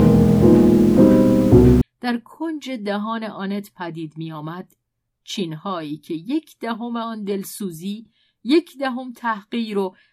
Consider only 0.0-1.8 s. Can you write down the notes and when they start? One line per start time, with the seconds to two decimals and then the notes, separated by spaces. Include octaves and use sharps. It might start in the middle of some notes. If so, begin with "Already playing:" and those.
Already playing: E1 D#2 D#3 G#3 B3
0.41 A#2 F3 G#3 B3 D#4
0.97 B2 G3 C4 D#4
1.52 C2 B2 F#3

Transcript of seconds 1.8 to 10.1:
در کنج دهان آنت پدید می آمد چینهایی که یک دهم آن دلسوزی یک دهم تحقیر و